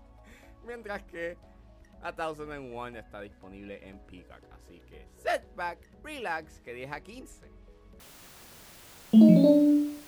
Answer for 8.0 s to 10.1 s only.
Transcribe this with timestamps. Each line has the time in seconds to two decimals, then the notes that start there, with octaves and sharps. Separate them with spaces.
9.13 A3
9.21 D#4
9.29 F3
9.36 C#4
9.44 D4